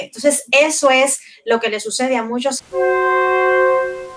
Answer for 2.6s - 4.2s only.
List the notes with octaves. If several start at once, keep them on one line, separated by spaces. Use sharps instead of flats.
F#4 C5